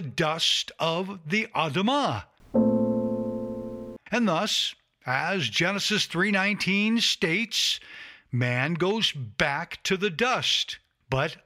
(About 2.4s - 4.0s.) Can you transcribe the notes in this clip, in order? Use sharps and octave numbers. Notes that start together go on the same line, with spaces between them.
A#2 A3 C4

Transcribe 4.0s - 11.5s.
And thus, as Genesis 3:19 states, man goes back to the dust. But